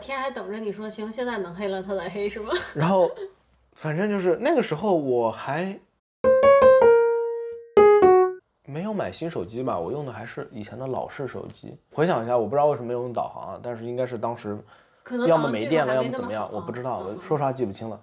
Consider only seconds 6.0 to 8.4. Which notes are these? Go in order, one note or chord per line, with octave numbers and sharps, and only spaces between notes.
C5
C#5
C5
A#4
G#4
F#4